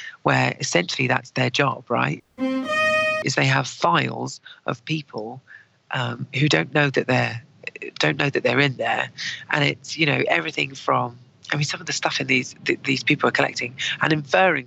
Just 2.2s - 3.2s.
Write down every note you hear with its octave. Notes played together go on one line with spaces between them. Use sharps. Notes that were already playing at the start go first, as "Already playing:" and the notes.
C4
D#5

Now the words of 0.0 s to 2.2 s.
where essentially that's their job, right?